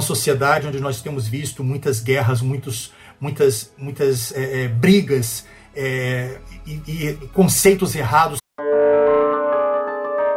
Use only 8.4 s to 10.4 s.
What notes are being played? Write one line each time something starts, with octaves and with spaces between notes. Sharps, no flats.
D3
A#3
A4
C4
D5
D4
G#4
D5
A5
D5
D#4